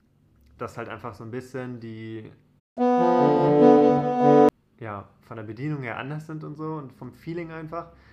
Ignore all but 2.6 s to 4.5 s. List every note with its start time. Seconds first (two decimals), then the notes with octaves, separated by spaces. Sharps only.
2.79 B3
2.99 F3
3.19 D3
3.40 D3
3.60 B3
3.80 B3
4.01 B3
4.21 D3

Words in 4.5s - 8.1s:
ja, von der Bedienung her anders sind und so und vom Feeling einfach.